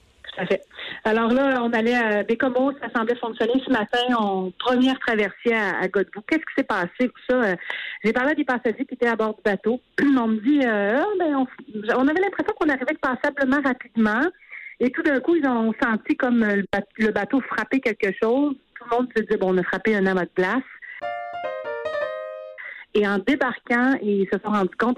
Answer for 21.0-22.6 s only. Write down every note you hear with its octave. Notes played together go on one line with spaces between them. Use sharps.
D5 F5
F5
C5 D#5
A#4 D5
D#5
D5
C5 D#5